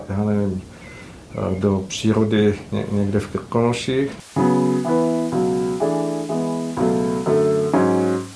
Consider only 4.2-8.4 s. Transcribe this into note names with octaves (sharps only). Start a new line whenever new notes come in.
C#3 F#3 B3
E3 B3 E4 B4
C#2 B2 F#3
E3 A3 D4 G#4
E3 G#3 B3
C#2 B2 F#3 A3
F#2 D3 A3
G#2 F#3 C#4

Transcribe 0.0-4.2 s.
já nevím, eh, do přírody někde v Krkonoších